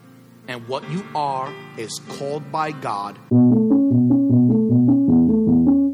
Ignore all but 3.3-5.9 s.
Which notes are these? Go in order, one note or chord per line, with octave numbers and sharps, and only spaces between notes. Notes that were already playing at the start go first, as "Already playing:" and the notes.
B2
A3
C#4
B2
C#4
B2
A3
B2
C#4
E2
A3
E2
C#4